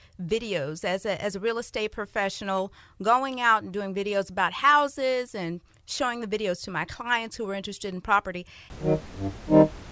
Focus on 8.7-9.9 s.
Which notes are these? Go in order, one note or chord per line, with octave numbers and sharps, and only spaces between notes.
D#3 F#3
G2
D#3 G3 C4 D#4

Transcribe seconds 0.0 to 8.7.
videos as a, as a real estate professional, going out and doing videos about houses and showing the videos to my clients who were interested in property.